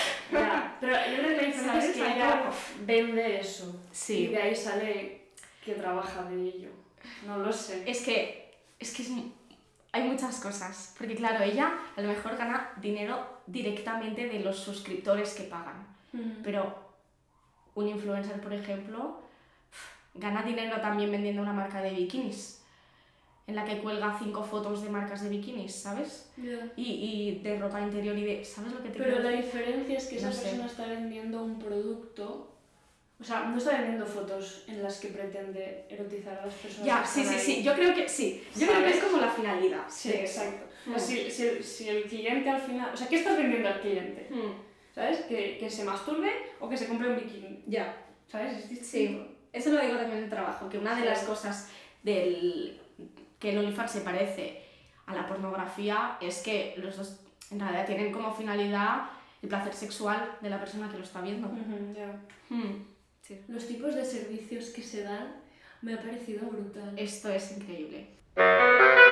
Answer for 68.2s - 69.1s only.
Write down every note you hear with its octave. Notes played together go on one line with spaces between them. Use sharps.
F#2
B3
C3
B4